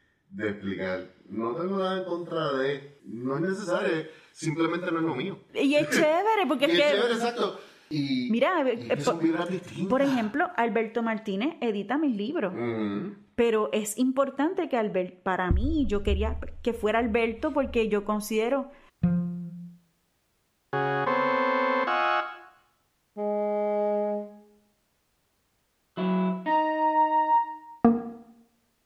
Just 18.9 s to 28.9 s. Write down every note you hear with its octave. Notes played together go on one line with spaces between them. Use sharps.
F3
C#3 F#4 G#4
B3 C4 A4 C5 C#5
F4 D#5 F#5 G#5 C#6 E6
G#3
F#3 E4
D#4 A#5
A#3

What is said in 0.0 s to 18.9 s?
de explicar. No tengo nada en contra de, no es necesario, simplemente no es lo mío. Y es chévere, porque y es, es que... chévere, exacto. Y, Mira, y eh, son por, ejemplo, Alberto Martínez edita mis libros. Ujú. Pero es importante que Alberto, para mí, yo quería que fuera Alberto porque yo considero,